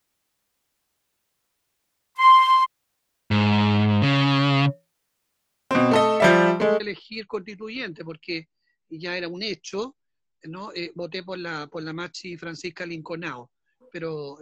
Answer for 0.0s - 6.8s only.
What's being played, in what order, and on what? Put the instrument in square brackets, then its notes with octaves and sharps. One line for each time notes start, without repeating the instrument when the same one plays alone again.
[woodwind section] C6
[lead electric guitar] G#2
C#3
[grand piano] B2 C4
A3 A4 D#5
F3 G3 E5
G#3 A3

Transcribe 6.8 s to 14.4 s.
elegir constituyente, porque ya era un hecho, ¿no? Eh, voté por la, por la Machi Francisca Linconao, pero